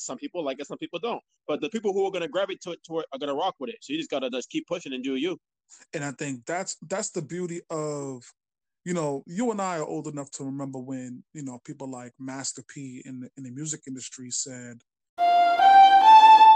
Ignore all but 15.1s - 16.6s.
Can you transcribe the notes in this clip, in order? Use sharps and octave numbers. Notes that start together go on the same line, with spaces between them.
F5
G5
A5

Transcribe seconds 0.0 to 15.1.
Some people like it, some people don't. But the people who are gonna gravitate to it, to it are gonna rock with it. So you just gotta just keep pushing and do you. And I think that's that's the beauty of, you know, you and I are old enough to remember when you know people like Master P in the in the music industry said,